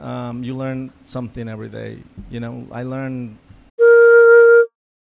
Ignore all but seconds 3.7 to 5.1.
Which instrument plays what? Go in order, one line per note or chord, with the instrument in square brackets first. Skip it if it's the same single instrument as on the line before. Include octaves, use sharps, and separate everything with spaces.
[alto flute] A#4